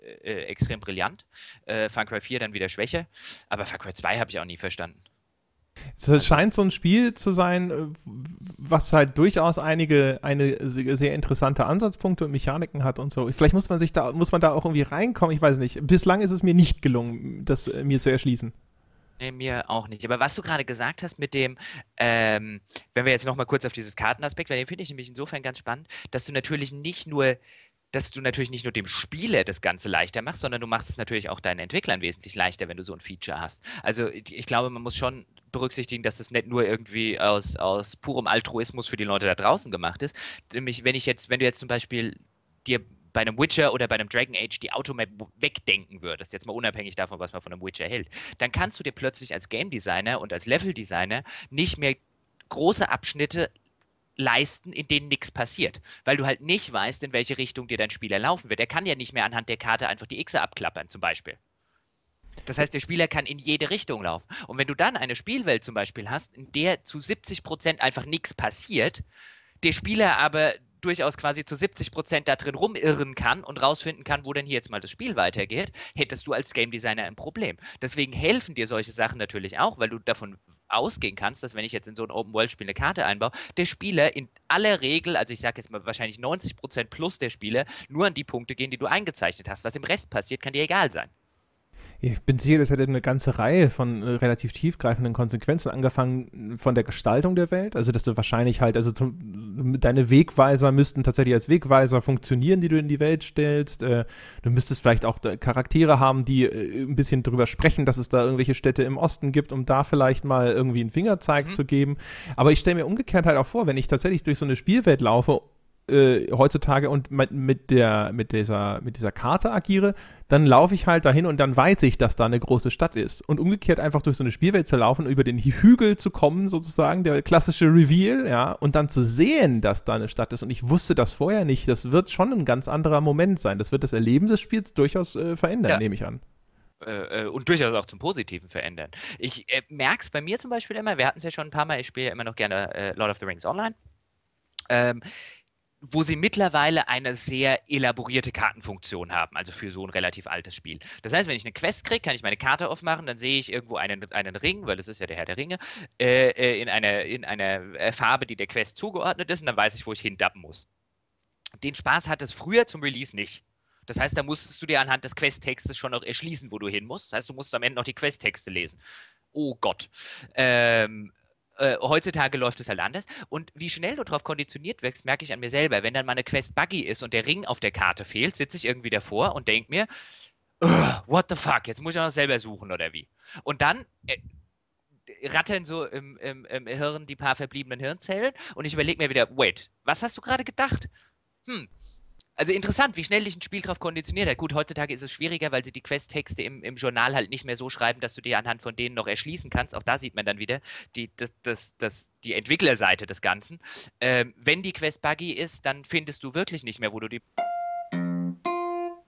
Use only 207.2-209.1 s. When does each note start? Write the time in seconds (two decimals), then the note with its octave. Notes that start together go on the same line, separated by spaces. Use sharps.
207.38 F5
207.93 F2
208.46 F4